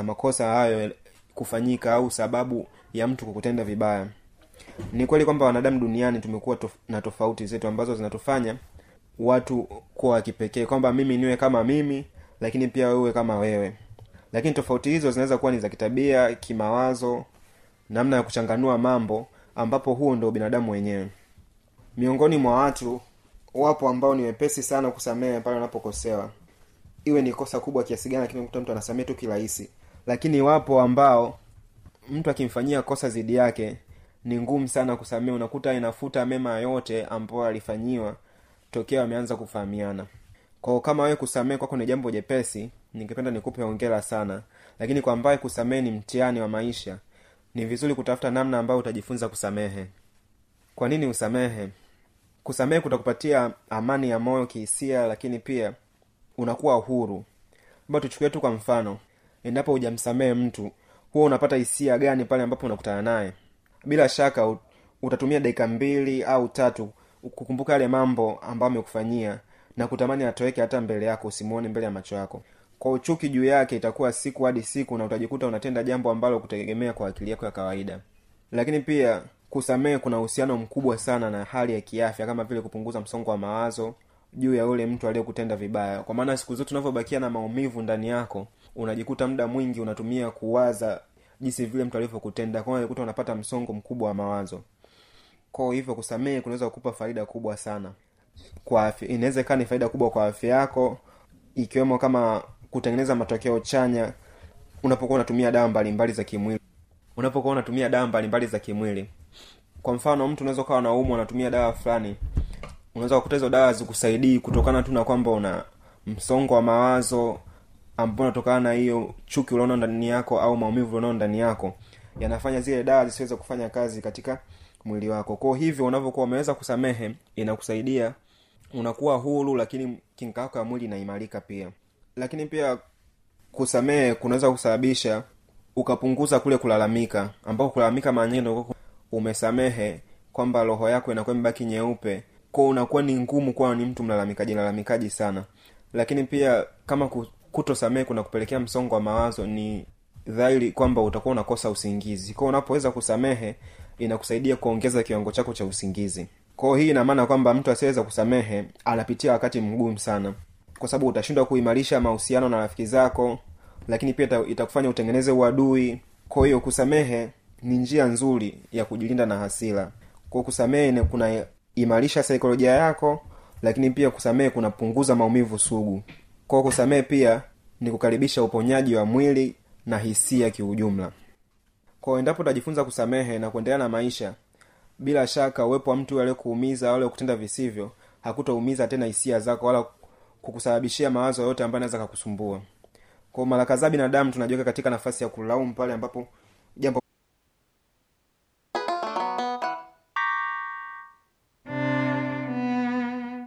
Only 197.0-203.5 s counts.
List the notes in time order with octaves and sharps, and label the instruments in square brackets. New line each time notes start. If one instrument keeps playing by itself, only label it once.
[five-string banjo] G#4 B4
F4
A3 D4
F#3 B3
B3
E3 F#5
[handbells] A#5 C#6 D6 G6 A#6 B6
[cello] C3 D4
B3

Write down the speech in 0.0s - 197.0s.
makosa hayo kufanyika au sababu ya mtu kukutenda vibaya. Ni kweli kwamba wanadamu duniani tumekuwa tof- na tofauti zetu ambazo zinatufanya watu kuwa wa kwamba mimi niwe kama mimi lakini pia wewe kama wewe lakini tofauti hizo zinaweza kuwa ni za kitabia kimawazo namna ya kuchanganua mambo ambapo huo ndo binadamu wenyewe. Miongoni mwa watu wapo ambao ni wepesi sana kusamehe pale wanapokosewa iwe ni kosa kubwa kiasi gani lakini mtu anasamehe tu kirahisi. Lakini wapo ambao mtu akimfanyia kosa zidi yake ni ngumu sana kusamehe. Unakuta inafuta mema yote ambayo alifanyiwa tokea wameanza kufahamiana. Kwao kama wewe kusamehe kwako ni jambo jepesi ningependa nikupe ongera sana. Lakini kwa ambaye kusamehe ni mtihani wa maisha ni vizuri kutafuta namna ambayo utajifunza kusamehe. Kwa nini usamehe? Kusamehe kutakupatia amani ya moyo kihisia lakini pia unakuwa huru. Ambao tuchukue tu kwa mfano endapo hujamsamehe mtu huwa unapata hisia gani pale ambapo unakutana naye? Bila shaka utatumia dakika mbili au tatu kukumbuka yale mambo ambayo amekufanyia na kutamani atoweke hata mbele yako usimuone mbele ya macho yako kwa uchuki juu yake itakuwa siku hadi siku na utajikuta unatenda jambo ambalo kutegemea kwa akili yako ya kawaida. Lakini pia kusamehe kuna uhusiano mkubwa sana na hali ya kiafya kama vile kupunguza msongo wa mawazo juu ya yule mtu aliyekutenda vibaya. Kwa maana siku zote unavyobakia na maumivu ndani yako unajikuta muda mwingi unatumia kuwaza jinsi vile mtu alivyokutenda kwa unajikuta unapata msongo mkubwa wa mawazo. Kwa hivyo kusamehe kunaweza kukupa faida kubwa sana kwa afya. Inaweza ni faida kubwa kwa afya yako ikiwemo kama kutengeneza matokeo chanya unapokuwa unatumia dawa mbalimbali za kimwili. Unapokuwa unatumia dawa mbalimbali za kimwili. Kwa mfano mtu unaweza ukawa naumwa unatumia dawa fulani. Unaweza kukuta hizo dawa zikusaidii kutokana tu na kwamba una msongo wa mawazo ambao unatokana na hiyo chuki ulionao ndani yako au maumivu ulionao ndani yako. Yanafanya zile dawa zisiweze kufanya kazi katika mwili wako. Kwao hivyo unavyokuwa umeweza kusamehe inakusaidia unakuwa huru lakini kinga yako ya mwili inaimarika pia lakini pia kusamehe kunaweza kusababisha ukapunguza kule kulalamika ambao kulalamika mara nyingi ndio umesamehe kwamba roho yako inakuwa imebaki nyeupe. Ko unakuwa ni ngumu kuwa ni mtu mlalamikaji lalamikaji sana. Lakini pia kama kutosamehe kuna kupelekea msongo wa mawazo ni dhahiri kwamba utakuwa unakosa usingizi. Kwao unapoweza kusamehe inakusaidia kuongeza kiwango chako cha usingizi. Kwao hii ina maana kwamba mtu asiyeweza kusamehe anapitia wakati mgumu sana kwa sababu utashindwa kuimarisha mahusiano na rafiki zako lakini pia itakufanya utengeneze uadui. Kwa hiyo kusamehe ni njia nzuri ya kujilinda na hasira. Kwa kusamehe kunaimarisha saikolojia yako lakini pia kusamehe kunapunguza maumivu sugu. Kwa kusamehe pia ni kukaribisha uponyaji wa mwili na hisia kiujumla. Kwa endapo utajifunza kusamehe na kuendelea na maisha bila shaka uwepo wa mtu aliyekuumiza wale kutenda visivyo hakutaumiza tena hisia zako wala kukusababishia mawazo yoyote ambayo anaweza kakusumbua kwa mara kadhaa binadamu tunajiweka katika nafasi ya kulaumu pale ambapo jambo